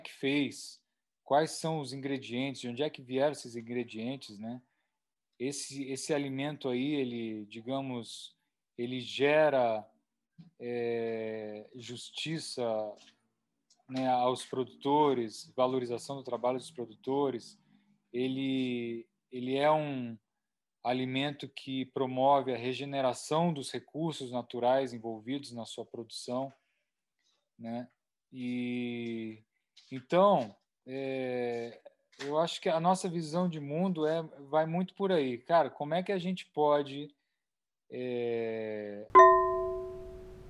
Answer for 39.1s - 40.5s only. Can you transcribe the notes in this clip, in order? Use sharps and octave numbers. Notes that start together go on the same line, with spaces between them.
F#4 E5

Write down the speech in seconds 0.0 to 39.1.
que fez? Quais são os ingredientes? De onde é que vieram esses ingredientes, né? Esse esse alimento aí, ele, digamos, ele gera é, justiça né, aos produtores, valorização do trabalho dos produtores. Ele ele é um alimento que promove a regeneração dos recursos naturais envolvidos na sua produção né? E então, é, eu acho que a nossa visão de mundo é vai muito por aí, cara. Como é que a gente pode é,